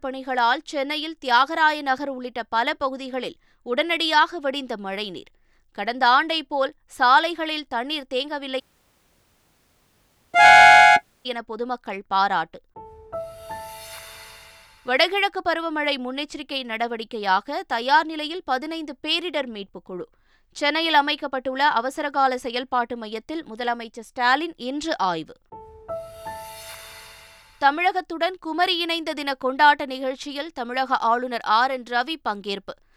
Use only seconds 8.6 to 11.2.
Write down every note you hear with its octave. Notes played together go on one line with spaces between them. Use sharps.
F5 F#5 G#5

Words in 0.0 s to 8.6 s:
பணிகளால் சென்னையில் தியாகராய நகர் உள்ளிட்ட பல பகுதிகளில் உடனடியாக வடிந்த மழைநீர். கடந்த ஆண்டை போல் சாலைகளில் தண்ணீர் தேங்கவில்லை